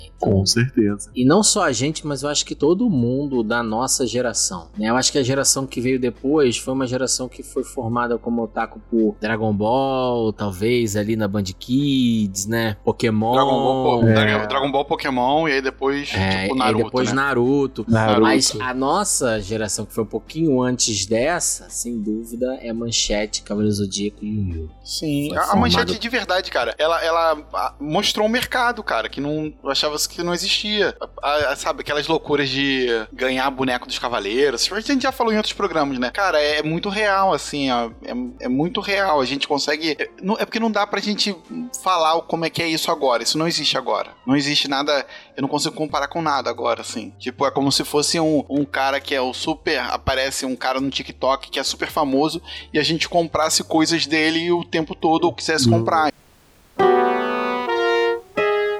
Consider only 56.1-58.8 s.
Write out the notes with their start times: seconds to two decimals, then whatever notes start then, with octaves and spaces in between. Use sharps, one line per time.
56.79 F#3 A3 B3 F#4 G4
57.68 F4 A#4
58.37 G#4 D#5 E5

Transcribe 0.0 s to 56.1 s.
Então, Com certeza. E não só a gente, mas eu acho que todo mundo da nossa geração. Né? Eu acho que a geração que veio depois foi uma geração que foi formada como otaku por Dragon Ball, talvez ali na Band Kids, né? Pokémon. Dragon Ball, pô, É. Dragon- Dragon Ball Pokémon e aí depois, É, tipo, e Naruto, depois né? Naruto. Naruto. Mas a nossa geração, que foi um pouquinho antes dessa, sem dúvida, é Manchete, Cavaleiros Cavaleiro Zodíaco e Yu Yu. Sim, Foi a, formado- manchete de verdade, cara, ela, ela mostrou um mercado, cara, que não eu achava que não existia. A- a- sabe, aquelas loucuras de ganhar boneco dos cavaleiros. A gente já falou em outros programas, né? Cara, é, é muito real, assim, ó, é, é muito real. A gente consegue. É, não- é porque não dá pra gente falar como é que é isso agora. Isso não existe agora. Não existe nada. Eu não consigo comparar com nada agora, assim. Tipo, é como se fosse um, um cara que é o super. Aparece um cara no TikTok que é super famoso e a gente comprasse coisas dele o tempo todo ou quisesse comprar.